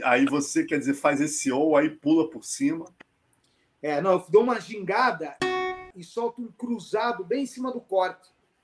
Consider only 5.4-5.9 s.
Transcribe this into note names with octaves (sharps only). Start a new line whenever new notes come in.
F#4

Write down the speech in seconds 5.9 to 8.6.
e solto um cruzado bem em cima do corte.